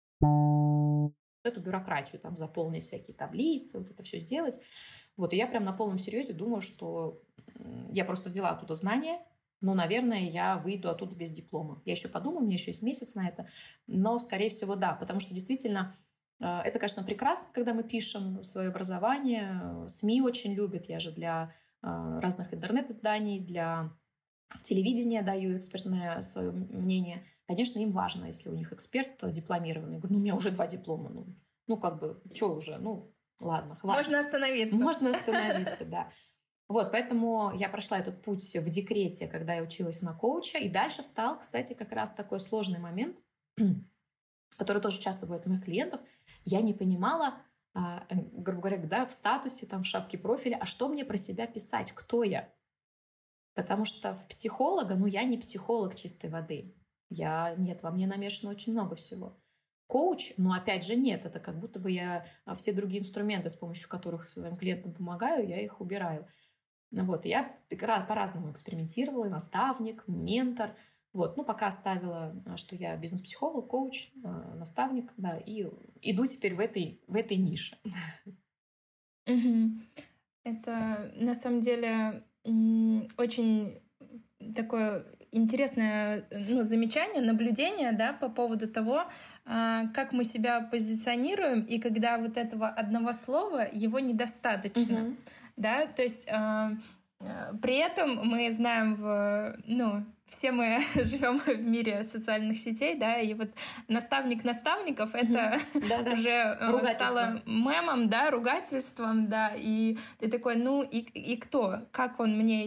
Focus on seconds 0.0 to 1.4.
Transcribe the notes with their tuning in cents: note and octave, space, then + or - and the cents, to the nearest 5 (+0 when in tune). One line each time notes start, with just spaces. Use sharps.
D3 +15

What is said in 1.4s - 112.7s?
эту бюрократию там заполнить всякие таблицы, вот это все сделать. Вот, и я прям на полном серьезе думаю, что я просто взяла оттуда знания, но, наверное, я выйду оттуда без диплома. Я еще подумаю, у меня еще есть месяц на это. Но, скорее всего, да, потому что действительно э, это, конечно, прекрасно, когда мы пишем свое образование. СМИ очень любят. Я же для э, разных интернет-изданий, для телевидения даю экспертное свое мнение. Конечно, им важно, если у них эксперт дипломированный. Я говорю, ну, у меня уже два диплома. Ну, ну как бы, что уже? Ну, ладно, хватит. Можно остановиться. Можно остановиться, да. Вот, поэтому я прошла этот путь в декрете, когда я училась на коуча. И дальше стал, кстати, как раз такой сложный момент, который тоже часто бывает у моих клиентов. Я не понимала, а, грубо говоря, да, в статусе, там, в шапке профиля, а что мне про себя писать, кто я? Потому что в психолога, ну, я не психолог чистой воды. Я, нет, во мне намешано очень много всего коуч, но опять же нет, это как будто бы я а, все другие инструменты, с помощью которых своим клиентам помогаю, я их убираю. Вот, я по-разному экспериментировала, наставник, ментор. Вот, ну, пока оставила, а, что я бизнес-психолог, коуч, а, наставник, да, и иду теперь в этой, в этой нише. Это на самом деле очень такое интересное ну, замечание, наблюдение да, по поводу того, а, как мы себя позиционируем, и когда вот этого одного слова, его недостаточно. Mm-hmm. Да? То есть а, а, при этом мы знаем, в, ну, все мы живем в мире социальных сетей, да, и вот наставник наставников это уже стало мемом, да, ругательством, да, и ты такой, ну и, и кто, как он мне